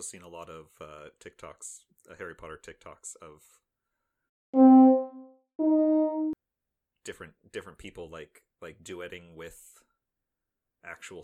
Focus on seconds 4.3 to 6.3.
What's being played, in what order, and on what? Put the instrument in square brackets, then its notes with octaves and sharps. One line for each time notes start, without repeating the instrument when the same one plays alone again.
[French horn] C4
D#4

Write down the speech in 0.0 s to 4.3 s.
seen a lot of uh, TikToks, uh, Harry Potter TikToks of